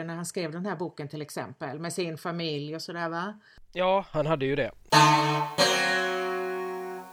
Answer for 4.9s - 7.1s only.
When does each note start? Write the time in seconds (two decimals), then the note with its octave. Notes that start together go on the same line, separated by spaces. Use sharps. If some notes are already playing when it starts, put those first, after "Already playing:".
4.92 D3 A3 D#4
5.58 F#3 A#3 C4